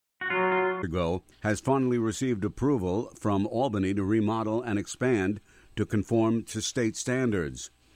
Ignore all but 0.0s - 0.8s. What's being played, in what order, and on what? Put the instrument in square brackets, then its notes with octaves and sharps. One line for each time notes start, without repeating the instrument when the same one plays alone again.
[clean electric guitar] F#4
[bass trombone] F#3 [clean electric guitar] F4
[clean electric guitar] F4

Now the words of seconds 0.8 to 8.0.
ago has finally received approval from Albany to remodel and expand to conform to state standards.